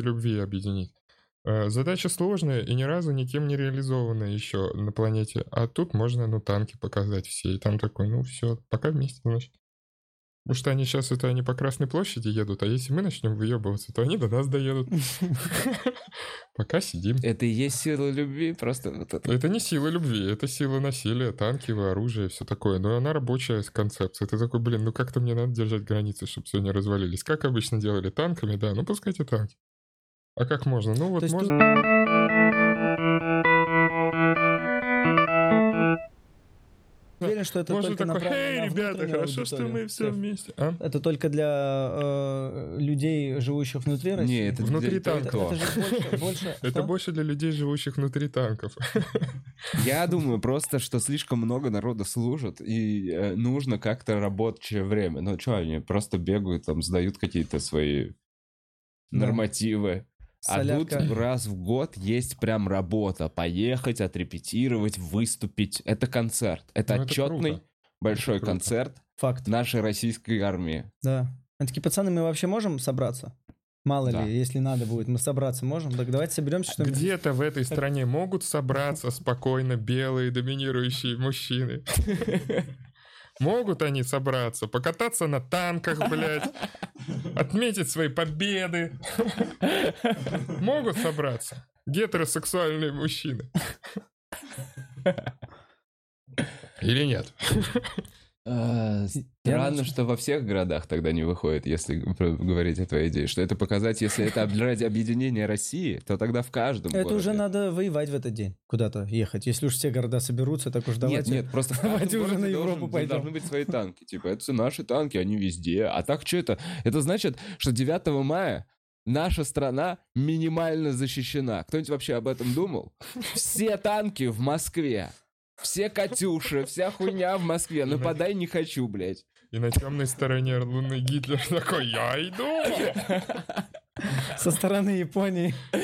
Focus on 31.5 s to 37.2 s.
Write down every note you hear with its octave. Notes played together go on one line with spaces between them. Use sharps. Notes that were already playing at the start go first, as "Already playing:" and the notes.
Already playing: D3
A3 E5
D5
A3 E5
E3 D5
A3 E5
E3 D5
E3
E3
E3
E3 B4
E3
E3
E3
E3 D5
B3
B3
E3
D5
E3 E5
A3
E3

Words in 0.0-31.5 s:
любви объединить. Э, Задача сложная и ни разу никем не реализованная еще на планете. А тут можно, ну, танки показать все. И там такой, ну, все, пока вместе, значит. Потому что они сейчас это они по Красной площади едут, а если мы начнем выебываться, то они до нас доедут. Пока сидим. Это и есть сила любви, просто вот это. Это не сила любви, это сила насилия, танки, оружие, все такое. Но она рабочая концепция. Ты такой, блин, ну как-то мне надо держать границы, чтобы все не развалились. Как обычно делали танками, да, ну пускайте танки. А как можно? Ну вот То есть можно...